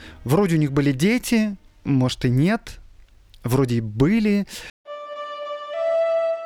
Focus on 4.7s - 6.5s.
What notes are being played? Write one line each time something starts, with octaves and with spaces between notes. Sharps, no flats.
D5
D5
D5
E5